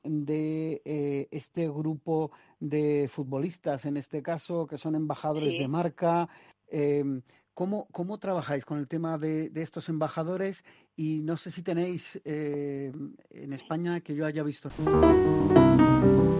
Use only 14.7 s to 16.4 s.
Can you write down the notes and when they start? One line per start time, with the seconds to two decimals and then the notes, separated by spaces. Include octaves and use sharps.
14.78 D#3
14.87 G4
14.93 D#2
15.03 E4
15.09 G2 F#4
15.25 D#3
15.40 G2
15.50 F#4
15.56 C2 E4
15.71 B2
15.79 D#4
15.87 C2
16.02 F#2 G3
16.18 E3